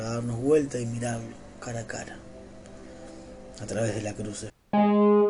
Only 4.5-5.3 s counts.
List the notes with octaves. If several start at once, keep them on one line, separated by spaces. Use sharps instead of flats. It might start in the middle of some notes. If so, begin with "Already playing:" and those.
G#3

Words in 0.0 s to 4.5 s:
darnos vuelta y mirarlo cara a cara, a través de la cruz de